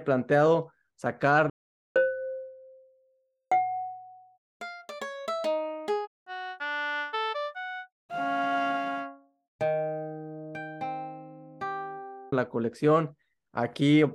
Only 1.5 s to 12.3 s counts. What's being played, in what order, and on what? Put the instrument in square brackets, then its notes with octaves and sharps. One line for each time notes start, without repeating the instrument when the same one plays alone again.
[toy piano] C5
F#5
[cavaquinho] F5
D5
C#5
E5
D#4
G#4
[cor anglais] F#4
D4
A4
D5
F#5
[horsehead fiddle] C#4 F5
[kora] D#3
G5
C4
G4